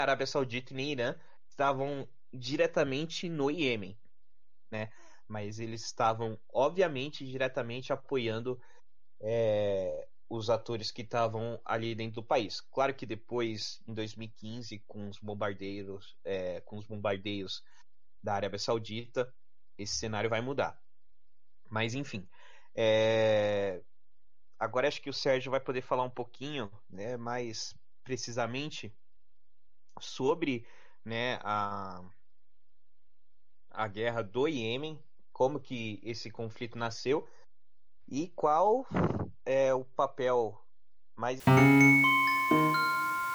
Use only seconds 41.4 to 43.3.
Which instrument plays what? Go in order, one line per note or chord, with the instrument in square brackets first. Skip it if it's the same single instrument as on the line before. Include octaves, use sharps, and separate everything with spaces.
[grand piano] C3
[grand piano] C#3 [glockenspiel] C#7
[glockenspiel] C#7
C6
A6
[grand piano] D#3 [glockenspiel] C6
[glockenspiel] F6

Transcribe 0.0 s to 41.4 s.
Arábia Saudita nem Irã estavam diretamente no Iêmen, né? Mas eles estavam, obviamente, diretamente apoiando é, os atores que estavam ali dentro do país. Claro que depois, em 2015, com os bombardeiros, é, com os bombardeios da Arábia Saudita, esse cenário vai mudar. Mas enfim, é... agora acho que o Sérgio vai poder falar um pouquinho, né, mais precisamente sobre, né, a a guerra do Iêmen, como que esse conflito nasceu e qual é o papel mais